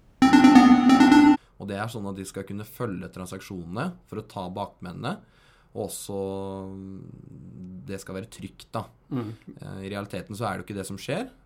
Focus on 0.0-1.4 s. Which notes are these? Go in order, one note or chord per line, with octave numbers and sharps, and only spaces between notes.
C4
D4
C4
B3
C4
D4
D4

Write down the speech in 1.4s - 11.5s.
Og det er sånn at de skal kunne følge transaksjonene for å ta bakmennene. Og også mm, det skal være trygt, da. Mm. Eh, I realiteten så er det jo ikke det som skjer.